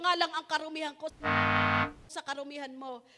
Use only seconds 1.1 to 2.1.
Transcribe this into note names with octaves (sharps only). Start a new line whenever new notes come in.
G2 D#3 G#3 B3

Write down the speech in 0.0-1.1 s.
nga lang ang karumihan ko